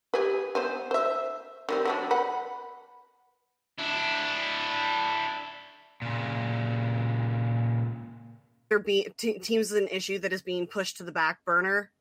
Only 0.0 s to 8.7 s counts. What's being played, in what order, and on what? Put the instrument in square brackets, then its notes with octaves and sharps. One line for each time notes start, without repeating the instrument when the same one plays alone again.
[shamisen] G4 G#4 B4
B3 C5 G#5
C5 E5
D#3 G3 C4
F#3 B3 D4
B4 F#5 B5
[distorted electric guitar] D4 E4
[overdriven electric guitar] A#2 C#3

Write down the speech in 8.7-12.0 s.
are being t- teams is an issue that is being pushed to the back burner